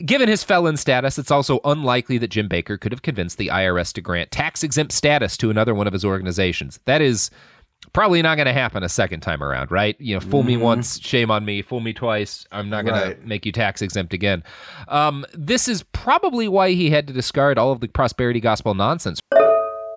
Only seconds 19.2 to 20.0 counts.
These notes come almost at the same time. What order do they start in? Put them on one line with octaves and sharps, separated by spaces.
C#5 E5 A4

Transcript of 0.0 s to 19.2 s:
Given his felon status, it's also unlikely that Jim Bakker could have convinced the IRS to grant tax exempt status to another one of his organizations. That is probably not going to happen a second time around, right? You know, fool me once, shame on me. Fool me twice, I'm not going Right. to make you tax exempt again. Um, this is probably why he had to discard all of the prosperity gospel nonsense